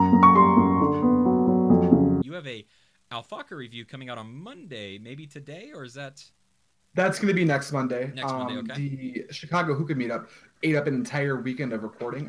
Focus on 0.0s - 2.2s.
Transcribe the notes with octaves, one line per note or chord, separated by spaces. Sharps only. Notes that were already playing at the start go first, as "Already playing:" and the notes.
Already playing: F#2 A#5
F#2
C#6
G3 C6
F#2
D3
B3
F#3
F#3
F2
C#3